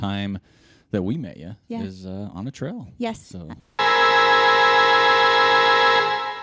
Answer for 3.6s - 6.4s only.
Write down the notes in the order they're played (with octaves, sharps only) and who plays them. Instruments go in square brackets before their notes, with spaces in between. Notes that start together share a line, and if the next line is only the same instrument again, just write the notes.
[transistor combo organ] G#4 A#4 C5 G#5 B5 E6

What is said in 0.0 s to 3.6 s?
time that we met you Yeah. is uh, on a trail. Yes, So